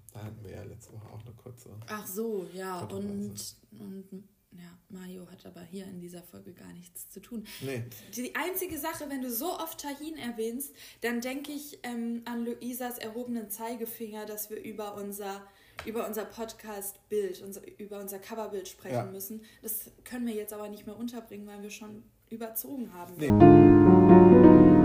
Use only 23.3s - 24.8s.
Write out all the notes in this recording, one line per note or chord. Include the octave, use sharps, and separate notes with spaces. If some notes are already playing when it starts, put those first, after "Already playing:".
Already playing: G#2
D3 F4
D3
F#3
F#3 F4
B3
D#4
D3